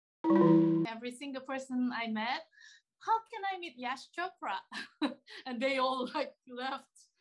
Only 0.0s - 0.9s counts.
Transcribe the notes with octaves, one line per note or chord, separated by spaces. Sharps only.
E4
G3
F4
E3
E4